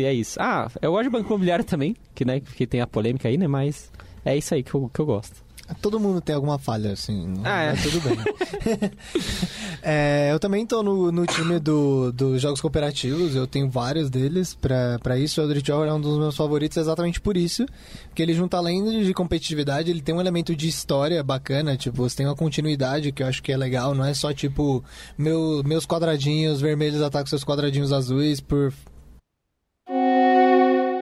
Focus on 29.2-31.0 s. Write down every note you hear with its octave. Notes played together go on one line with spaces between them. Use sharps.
C4 F#4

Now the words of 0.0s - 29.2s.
é isso. Ah, eu gosto de banco imobiliário também, que, né, que tem a polêmica aí, né? Mas é isso aí que eu, que eu gosto. Todo mundo tem alguma falha, assim. Ah, é. tudo bem. É, eu também tô no, no time do- dos jogos cooperativos, eu tenho vários deles pra, pra isso. O Eldritch Horror é um dos meus favoritos exatamente por isso. Porque ele junta além de competitividade, ele tem um elemento de história bacana, tipo, você tem uma continuidade que eu acho que é legal, não é só tipo, meu, meus quadradinhos vermelhos atacam seus quadradinhos azuis por